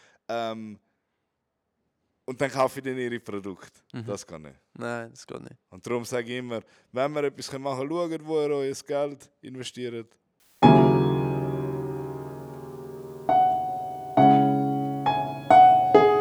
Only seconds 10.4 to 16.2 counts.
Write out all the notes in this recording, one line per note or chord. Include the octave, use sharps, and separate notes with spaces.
D#2 C#3 F#3 A#3 E4 G#5
F#5
C#3 G#3 C#4 E4 F#5
G#5
F#5
G#4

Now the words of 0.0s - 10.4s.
Ähm, und dann kaufe ich dann ihre Produkte. Mhm. Das kann ich. Nein, das geht nicht. Und darum sage ich immer, wenn wir etwas machen können, schaut, wo ihr euer Geld investiert.